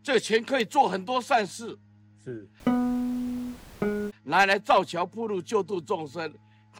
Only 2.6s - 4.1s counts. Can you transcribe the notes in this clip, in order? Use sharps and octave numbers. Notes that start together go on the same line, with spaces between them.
B3
G#3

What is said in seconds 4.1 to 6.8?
拿来造桥铺路、救度众生，